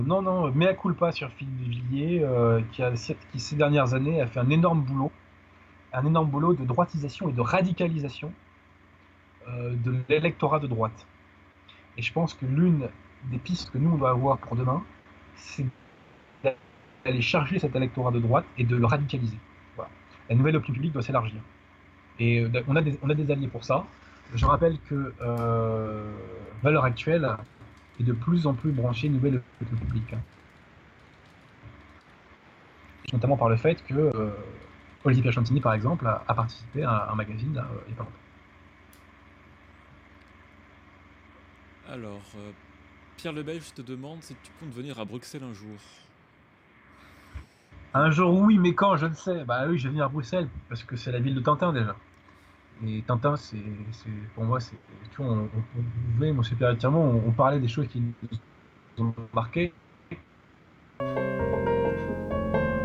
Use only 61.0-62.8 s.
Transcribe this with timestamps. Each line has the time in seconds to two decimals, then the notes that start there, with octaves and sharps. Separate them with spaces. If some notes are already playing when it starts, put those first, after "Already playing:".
Already playing: C3 C#5
61.16 G3 C5
61.39 F1 A#4
61.53 C5
61.62 F2 A#4
61.85 D#3 C5
62.08 G#3
62.31 F1 C#5
62.53 D#2 C5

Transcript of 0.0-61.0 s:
non, non, mea culpa sur Philippe Villiers, euh, qui, qui ces dernières années a fait un énorme boulot, un énorme boulot de droitisation et de radicalisation euh, de l'électorat de droite. Et je pense que l'une des pistes que nous on doit avoir pour demain, c'est d'aller charger cet électorat de droite et de le radicaliser. Voilà. La nouvelle opinion publique doit s'élargir. Et euh, on a des alliés pour ça. Je rappelle que euh, Valeur Actuelle est de plus en plus branchée nouvelle publique. hein. Notamment par le fait que euh, Olivier Piachantini, par exemple, a, a participé à un magazine euh, il y a pas longtemps. Alors, euh, Pierre Le Belge te demande si tu comptes venir à Bruxelles un jour. Un jour, oui, mais quand, je ne sais. Bah oui, je vais venir à Bruxelles, parce que c'est la ville de Tintin déjà. Et Tintin, c'est, pour moi, c'est. Tu on, on, on super on, parlait des choses qui nous ont marqué.